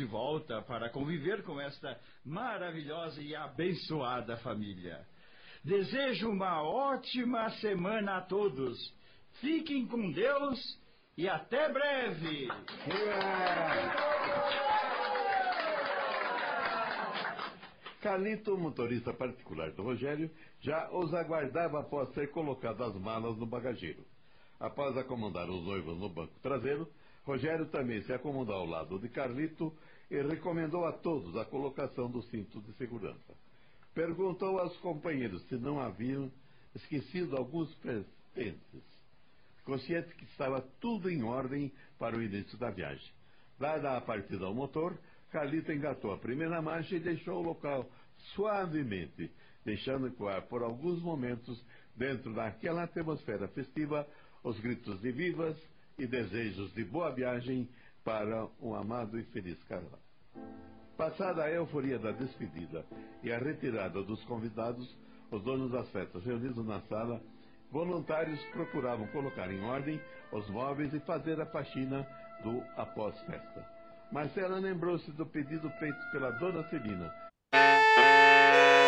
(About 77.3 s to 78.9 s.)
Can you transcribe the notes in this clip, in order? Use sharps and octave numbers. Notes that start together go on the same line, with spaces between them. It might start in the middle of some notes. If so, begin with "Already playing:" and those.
C#3 A4
B2
C#3
B4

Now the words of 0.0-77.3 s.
volta para conviver com esta maravilhosa e abençoada família. Desejo uma ótima semana a todos. Fiquem com Deus e até breve. Carlito, motorista particular do Rogério, já os aguardava após ser colocado as malas no bagageiro. Após acomodar os noivos no banco traseiro, Rogério também se acomodou ao lado de Carlito e recomendou a todos a colocação do cinto de segurança. Perguntou aos companheiros se não haviam esquecido alguns pertences, consciente que estava tudo em ordem para o início da viagem. Dada a partida ao motor, Carlito engatou a primeira marcha e deixou o local suavemente, deixando ecoar por alguns momentos, dentro daquela atmosfera festiva, os gritos de vivas, e desejos de boa viagem para um amado e feliz casal. Passada a euforia da despedida e a retirada dos convidados, os donos das festas reunidos na sala, voluntários procuravam colocar em ordem os móveis e fazer a faxina do após-festa. Marcela lembrou-se do pedido feito pela dona Celina